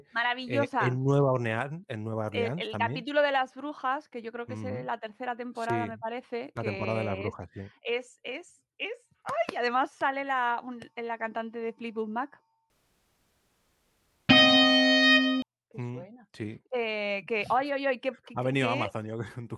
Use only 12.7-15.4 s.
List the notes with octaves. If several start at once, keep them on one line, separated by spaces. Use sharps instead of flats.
C4 D#5 F#5 D#6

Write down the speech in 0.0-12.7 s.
eh, Maravillosa. en Nueva Orleans, en Nueva El, Orleans el capítulo de las brujas, que yo creo que es la tercera temporada, Sí, me parece. La temporada de las brujas, sí. Es, es, es. ¡Ay! Además sale la, un- la cantante de Fleetwood Mac.